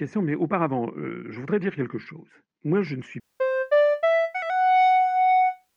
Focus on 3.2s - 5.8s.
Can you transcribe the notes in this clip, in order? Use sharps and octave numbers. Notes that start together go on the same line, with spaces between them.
C5
D5
E5
F#5
E5
F#5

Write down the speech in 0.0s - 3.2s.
question, mais auparavant, euh, je voudrais dire quelque chose. Moi, je ne suis